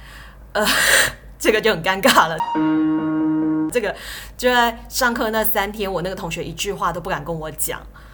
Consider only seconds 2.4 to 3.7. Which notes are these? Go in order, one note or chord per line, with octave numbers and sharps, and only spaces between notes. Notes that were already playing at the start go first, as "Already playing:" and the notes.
Already playing: A#5
D#3
D#3
D#3
D#3
D#3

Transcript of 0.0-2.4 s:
呃，这个就很尴尬了。